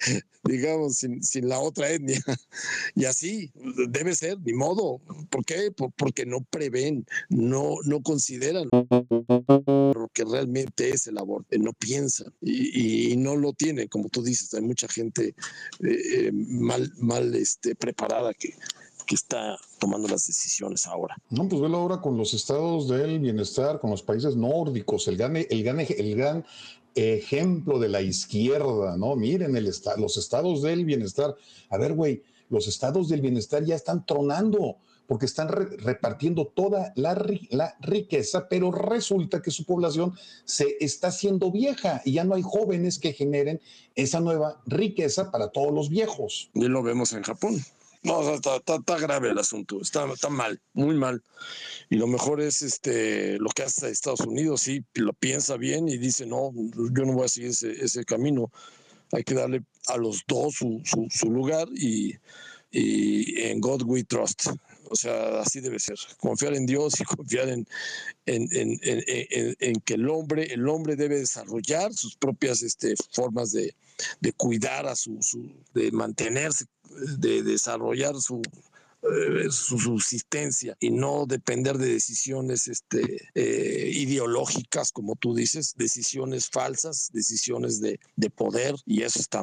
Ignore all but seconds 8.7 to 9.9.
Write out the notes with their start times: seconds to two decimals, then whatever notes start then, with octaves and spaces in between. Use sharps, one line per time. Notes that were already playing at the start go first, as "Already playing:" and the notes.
8.73 B2
8.91 B2
9.11 A#2
9.30 B2
9.49 C#3
9.68 C#3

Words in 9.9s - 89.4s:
lo que realmente es el aborto, no piensan y, no lo tienen, como tú dices, hay mucha gente eh, eh, mal, mal este, preparada que, que está tomando las decisiones ahora. No, pues velo ahora con los estados del bienestar, con los países nórdicos, el gran, el gran, el gran ejemplo de la izquierda, ¿no? Miren el los estados del bienestar. A ver, güey, los estados del bienestar ya están tronando porque están repartiendo toda la, la, riqueza, pero resulta que su población se está haciendo vieja y ya no hay jóvenes que generen esa nueva riqueza para todos los viejos. Y lo vemos en Japón. No, está, grave el asunto, está, está mal, muy mal. Y lo mejor es este lo que hace Estados Unidos, sí, lo piensa bien y dice, no, yo no voy a seguir ese, camino. Hay que darle a los dos su, lugar y, y en God we trust. O sea, así debe ser. Confiar en Dios y confiar en, en, en, en que el hombre, el hombre debe desarrollar sus propias este, formas de, de cuidar a su, su, de mantenerse, de desarrollar su, su subsistencia y no depender de decisiones este, eh, ideológicas, como tú dices, decisiones falsas, decisiones de, de, poder, y eso está